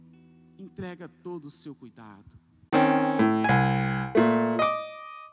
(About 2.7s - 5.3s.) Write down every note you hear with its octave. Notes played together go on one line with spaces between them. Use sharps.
D#3 C4 C#4
A2
C2 G#5
A#2 A3
D#5 D6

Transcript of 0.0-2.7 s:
entrega todo o seu cuidado.